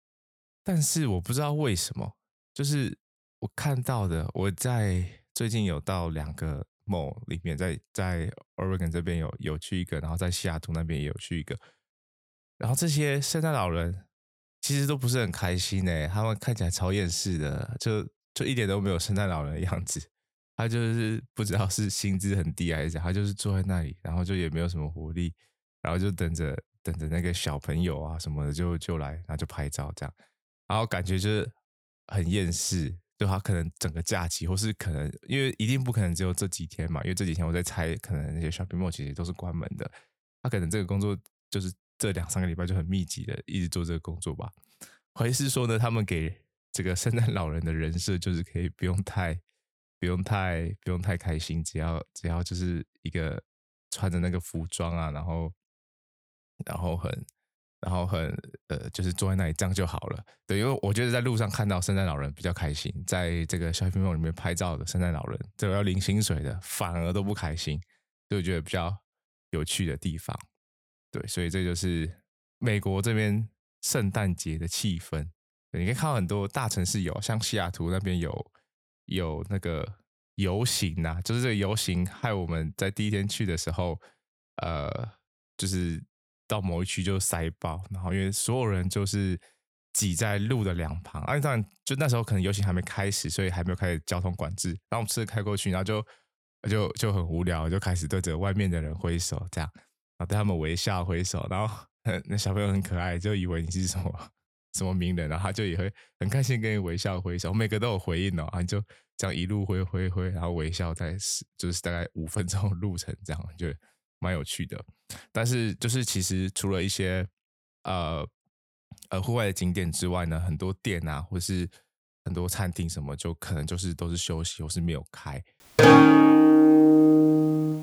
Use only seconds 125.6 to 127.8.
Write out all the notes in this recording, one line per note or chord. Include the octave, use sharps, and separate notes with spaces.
D#3 C#4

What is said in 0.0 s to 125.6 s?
但是我不知道为什么，就是 我看到的，我在最近有到两个 mall 里面，在在 Oregon 这边有有去一个，然后在西雅图那边也有去一个，然后这些圣诞老人其实都不是很开心诶，他们看起来超厌世的，就就一点都没有圣诞老人的样子，他就是不知道是薪资很低还是怎，他就是坐在那里，然后就也没有什么活力，然后就等着等着那个小朋友啊什么的就就来，然后就拍照这样。然后感觉就是 很厌世，就他可能整个假期，或是可能因为一定不可能只有这几天嘛，因为这几天我在猜，可能那些 shopping mall 其实都是关门的。他可能这个工作就是这两三个礼拜就很密集的一直做这个工作吧。还是说呢，他们给这个圣诞老人的人设就是可以不用太、不用太、不用太开心，只要只要就是一个穿着那个服装啊，然后然后很。然后很呃，就是坐在那里这样就好了。对，因为我觉得在路上看到圣诞老人比较开心，在这个 shopping mall 里面拍照的圣诞老人，这个要领薪水的反而都不开心，就我觉得比较有趣的地方。对，所以这就是美国这边圣诞节的气氛。你可以看到很多大城市有，像西雅图那边有有那个游行啊，就是这个游行害我们在第一天去的时候，呃，就是。到某一区就塞爆，然后因为所有人就是挤在路的两旁，啊，当然就那时候可能游行还没开始，所以还没有开始交通管制。然后我们车开过去，然后就就就很无聊，就开始对着外面的人挥手，这样，后对他们微笑挥手，然后那小朋友很可爱，就以为你是什么什么名人，然后他就也会很开心跟你微笑挥手，每个都有回应哦，啊，就这样一路挥挥挥，然后微笑在就是大概五分钟路程，这样就。蛮有趣的，但是就是其实除了一些呃呃户外的景点之外呢，很多店啊，或是很多餐厅什么，就可能就是都是休息，或是没有开，